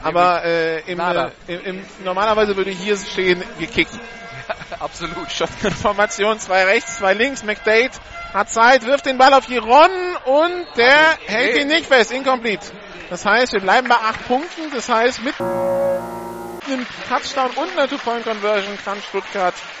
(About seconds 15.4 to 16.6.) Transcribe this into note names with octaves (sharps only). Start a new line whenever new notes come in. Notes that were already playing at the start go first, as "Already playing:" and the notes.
Already playing: B1 A#2 F3 C#5